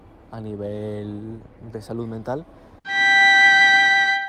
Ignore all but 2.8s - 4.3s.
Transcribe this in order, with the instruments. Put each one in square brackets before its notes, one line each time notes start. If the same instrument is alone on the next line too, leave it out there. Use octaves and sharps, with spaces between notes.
[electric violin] G5 B6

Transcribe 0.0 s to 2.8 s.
a nivel de salud mental,